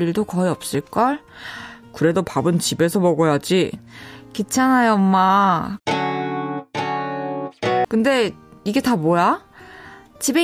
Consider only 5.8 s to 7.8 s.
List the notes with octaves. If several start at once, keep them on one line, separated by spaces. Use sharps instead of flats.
D3 F#3 C#4 F#4
D3 F#3 C#4 F#4
B2 F#3 B3 F#4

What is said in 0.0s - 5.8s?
일도 거의 없을걸? 그래도 밥은 집에서 먹어야지. 귀찮아요, 엄마.